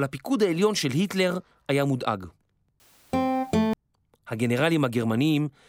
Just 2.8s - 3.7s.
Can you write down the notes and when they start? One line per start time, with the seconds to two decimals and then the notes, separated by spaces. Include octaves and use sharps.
3.13 C4
3.53 A3